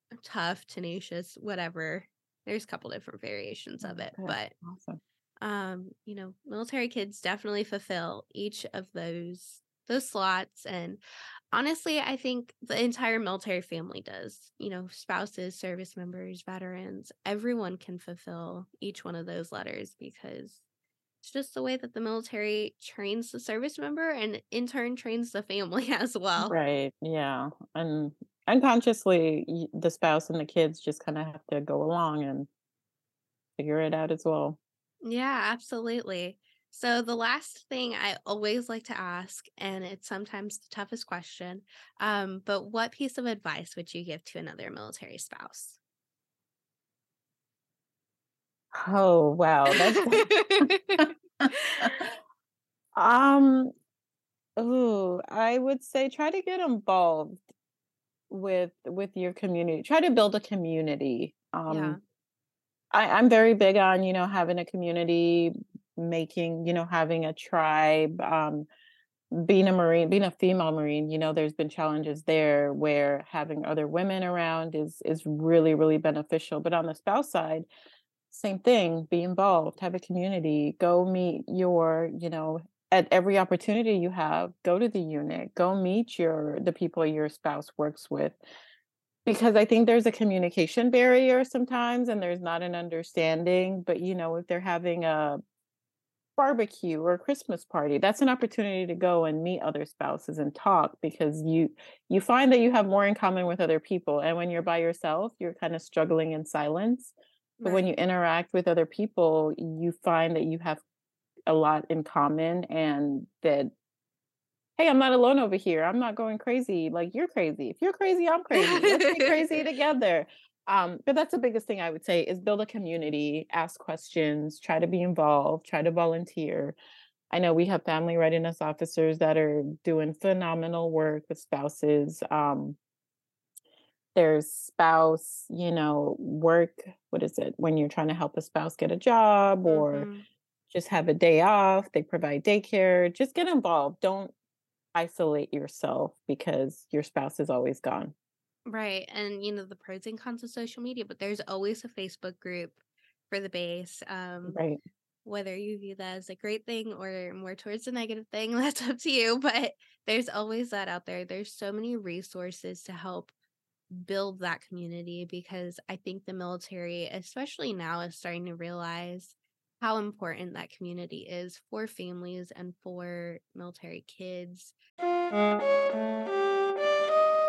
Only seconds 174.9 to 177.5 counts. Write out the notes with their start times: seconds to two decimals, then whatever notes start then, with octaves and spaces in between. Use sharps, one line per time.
175.01 F4
175.34 G#3
175.63 C#5
175.94 A3
176.30 G4
176.79 D5
177.11 D#5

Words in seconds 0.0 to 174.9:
tough, tenacious, whatever. There's a couple different variations of it. but awesome. um, you know, military kids definitely fulfill each of those those slots and honestly i think the entire military family does you know spouses service members veterans everyone can fulfill each one of those letters because it's just the way that the military trains the service member and in turn trains the family as well. Right yeah and unconsciously the spouse and the kids just kind of have to go along and figure it out as well. Yeah absolutely. So, the last thing I always like to ask, and it's sometimes the toughest question, um, but what piece of advice would you give to another military spouse? Oh, wow. um, oh, I would say try to get involved with with your community. Try to build a community. Um, yeah. I, I'm very big on, you know, having a community, making, you know, having a tribe, um, being a Marine, being a female Marine, you know, there's been challenges there where having other women around is is really, really beneficial. But on the spouse side, same thing, be involved, have a community, go meet your, you know, at every opportunity you have, go to the unit, go meet your the people your spouse works with. Because I think there's a communication barrier sometimes and there's not an understanding. But you know, if they're having a barbecue or a christmas party that's an opportunity to go and meet other spouses and talk because you you find that you have more in common with other people and when you're by yourself you're kind of struggling in silence but right. when you interact with other people you find that you have a lot in common and that hey i'm not alone over here i'm not going crazy like you're crazy if you're crazy i'm crazy let's be crazy together um, but that's the biggest thing I would say is build a community, ask questions, try to be involved, try to volunteer. I know we have family readiness officers that are doing phenomenal work with spouses. Um, there's spouse, you know, work. What is it when you're trying to help a spouse get a job or mm-hmm. just have a day off? They provide daycare. Just get involved. Don't isolate yourself because your spouse is always gone. Right. And, you know, the pros and cons of social media, but there's always a Facebook group for the base. Um, right. Whether you view that as a great thing or more towards a negative thing, that's up to you. But there's always that out there. There's so many resources to help build that community because I think the military, especially now, is starting to realize how important that community is for families and for military kids